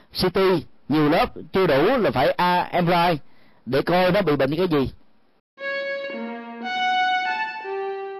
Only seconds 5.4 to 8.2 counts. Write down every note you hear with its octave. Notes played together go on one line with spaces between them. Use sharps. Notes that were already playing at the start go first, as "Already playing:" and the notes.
C#5
A#3
F#5
A5
G4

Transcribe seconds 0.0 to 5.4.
ct nhiều lớp chưa đủ là phải a MRI để coi nó bị bệnh cái gì.